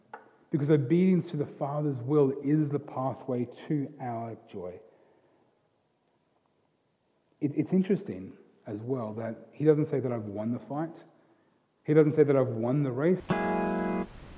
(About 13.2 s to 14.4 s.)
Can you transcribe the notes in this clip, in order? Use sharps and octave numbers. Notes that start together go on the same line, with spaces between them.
F#3 G#3 A#3 E4 G#4